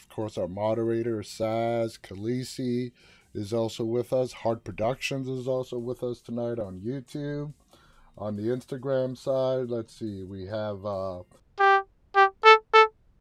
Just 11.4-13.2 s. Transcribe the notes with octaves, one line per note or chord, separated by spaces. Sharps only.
G4
G4
A4
A4